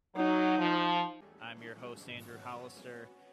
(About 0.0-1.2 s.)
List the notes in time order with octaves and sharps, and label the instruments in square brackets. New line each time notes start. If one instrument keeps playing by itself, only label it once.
[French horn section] F#3 [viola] D#4
[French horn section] F3